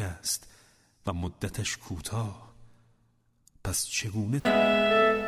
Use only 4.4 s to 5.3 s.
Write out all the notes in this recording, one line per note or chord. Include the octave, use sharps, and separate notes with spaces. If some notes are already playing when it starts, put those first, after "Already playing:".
G#3 B3 E5
A4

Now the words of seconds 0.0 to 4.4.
است و مدتش کوتاه پس چگونه